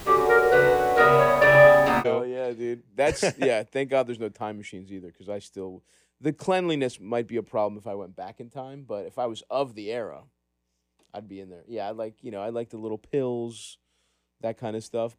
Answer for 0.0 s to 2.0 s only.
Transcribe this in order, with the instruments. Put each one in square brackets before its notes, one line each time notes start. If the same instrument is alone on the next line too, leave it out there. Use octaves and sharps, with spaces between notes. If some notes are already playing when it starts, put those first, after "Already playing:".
[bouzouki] D3 F#3 C#4 F#4 [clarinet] G4
[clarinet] A#4
[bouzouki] D3 F#3 C#4 F#4 [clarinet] B4
[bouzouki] C#3 G3 B3 E4 [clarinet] A#4
[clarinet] C#5
[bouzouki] C#3 G3 B3 E4 [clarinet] D5
[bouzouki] A#2 G3 B3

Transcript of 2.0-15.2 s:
Oh yeah, dude. That's yeah. Thank God there's no time machines either, because I still the cleanliness might be a problem if I went back in time, but if I was of the era, I'd be in there. Yeah, I like you know I like the little pills, that kind of stuff.